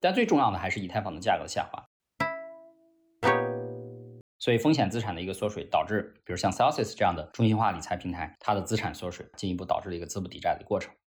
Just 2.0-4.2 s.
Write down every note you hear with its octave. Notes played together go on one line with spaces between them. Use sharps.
E4
A#2 B3 D#4 G4 C#5